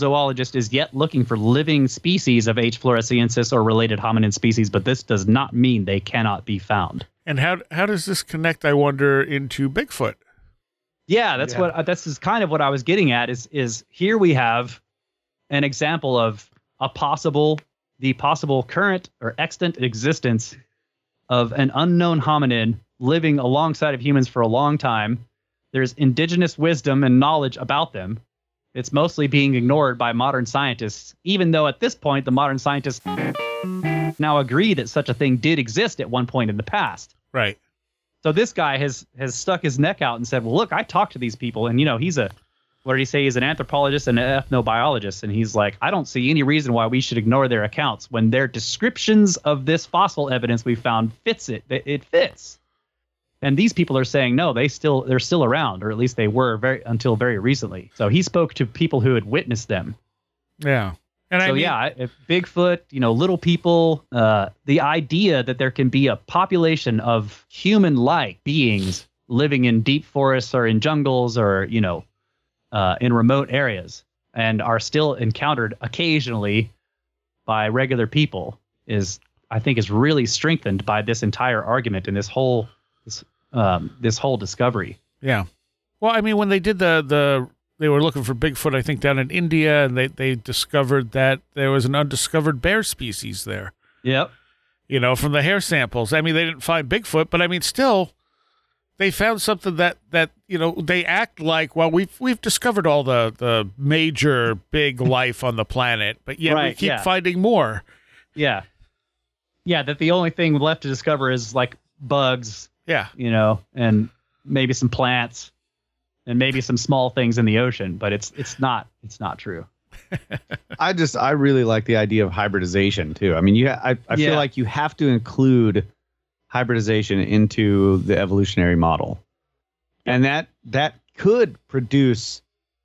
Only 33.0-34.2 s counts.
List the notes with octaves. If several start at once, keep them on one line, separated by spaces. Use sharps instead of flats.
F#2 G#4
C3 D#3 F#3 A#3 C4 D4
A#4 D5
F#3
D#3 E4 G4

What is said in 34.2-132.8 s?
now agree that such a thing did exist at one point in the past. Right. So this guy has has stuck his neck out and said, "Well, look, I talked to these people, and you know, he's a what did he say? He's an anthropologist and an ethnobiologist, and he's like, I don't see any reason why we should ignore their accounts when their descriptions of this fossil evidence we found fits it. It it fits. And these people are saying no, they still they're still around, or at least they were very until very recently. So he spoke to people who had witnessed them. Yeah. And I So mean, yeah, if Bigfoot, you know, little people, uh, the idea that there can be a population of human-like beings living in deep forests or in jungles or you know, uh, in remote areas and are still encountered occasionally by regular people is, I think, is really strengthened by this entire argument and this whole this um, this whole discovery. Yeah. Well, I mean, when they did the the they were looking for Bigfoot, I think down in India, and they they discovered that there was an undiscovered bear species there. Yep. You know, from the hair samples. I mean, they didn't find Bigfoot, but I mean, still, they found something that that you know they act like. Well, we've we've discovered all the the major big life on the planet, but yet we keep yeah. finding more. Yeah. Yeah, that the only thing left to discover is like bugs Yeah. you know, and maybe some plants and maybe some small things in the ocean, but it's it's not it's not true. I just I really like the idea of hybridization too. I mean, you I, I feel like you have to include hybridization into the evolutionary model, and that that could produce